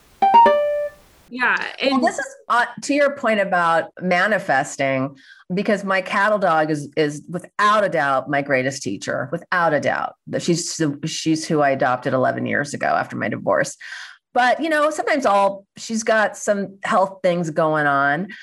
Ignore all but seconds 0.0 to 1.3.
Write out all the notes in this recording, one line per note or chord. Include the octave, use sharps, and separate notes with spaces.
G5
A#5
D5